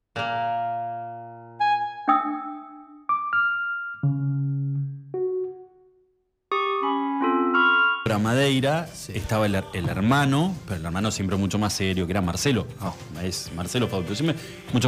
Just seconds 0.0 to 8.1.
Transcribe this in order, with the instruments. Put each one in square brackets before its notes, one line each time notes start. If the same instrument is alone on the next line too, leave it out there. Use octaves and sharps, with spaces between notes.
[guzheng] A#2 A#3
[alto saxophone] G#5
[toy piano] D4 E5 G5 D#6 E6
[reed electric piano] D6
F6
C#3
F#4
[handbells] G4 C#6 D#6
[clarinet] C#4 [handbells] B5
[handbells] C4 F4 A4
[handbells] B5 C#6 [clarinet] F6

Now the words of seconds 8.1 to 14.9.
era Madeira, estaba el, her- el hermano, pero el hermano siempre mucho más serio, que era Marcelo. No, es Marcelo Fadul, pero siempre mucho